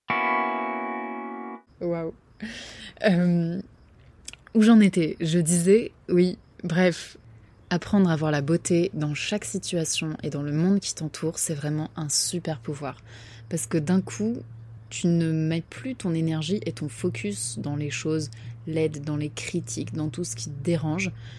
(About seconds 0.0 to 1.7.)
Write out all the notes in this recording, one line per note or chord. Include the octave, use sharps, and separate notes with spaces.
A#3 B3 C#4 E4 F#4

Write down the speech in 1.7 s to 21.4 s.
Waouh. Euh, où j'en étais? Je disais, oui, bref, apprendre à voir la beauté dans chaque situation et dans le monde qui t'entoure, c'est vraiment un super pouvoir. Parce que d'un coup, tu ne mets plus ton énergie et ton focus dans les choses laides, dans les critiques, dans tout ce qui te dérange